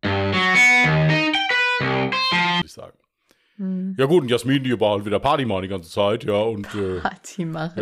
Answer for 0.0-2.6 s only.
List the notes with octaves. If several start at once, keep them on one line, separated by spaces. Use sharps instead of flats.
G2
F#3
B3
D#2
D#4
G5
B4
C2
C5
F3